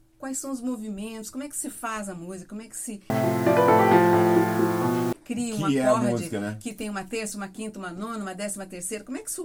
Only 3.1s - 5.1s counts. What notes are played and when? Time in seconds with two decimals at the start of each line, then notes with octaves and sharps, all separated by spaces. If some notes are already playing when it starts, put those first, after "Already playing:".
Already playing: A2 C3 E5
3.24 F3
3.46 F3 D5
3.57 B4
3.68 A2 A4
3.79 G4
3.91 F3
4.13 A2
4.37 F3
4.59 F3
4.81 B2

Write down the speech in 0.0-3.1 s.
quais são os movimentos, como é que se faz a música, como é que se